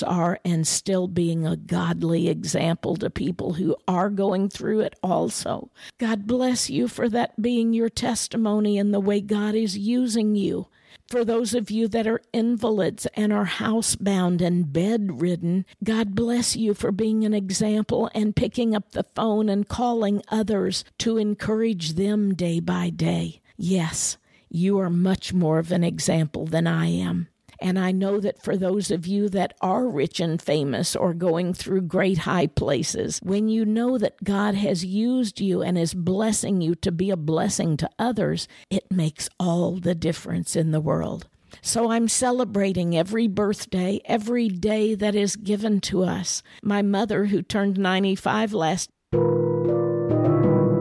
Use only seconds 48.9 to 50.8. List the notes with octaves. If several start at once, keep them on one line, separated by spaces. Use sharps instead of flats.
A#2 D#3 G#3 F4 A#4 B4
F4 D5
A#2 D#4 G4 D#5
B2 D3 E4 F4 C#5 E5
A#2 D#3 F#3 G3 A#3 B4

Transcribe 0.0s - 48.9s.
are, and still being a godly example to people who are going through it also, God bless you for that being your testimony and the way God is using you. For those of you that are invalids and are housebound and bedridden, God bless you for being an example and picking up the phone and calling others to encourage them day by day. Yes, you are much more of an example than I am. And I know that for those of you that are rich and famous or going through great high places, when you know that God has used you and is blessing you to be a blessing to others, it makes all the difference in the world. So I'm celebrating every birthday, every day that is given to us. My mother, who turned 95 last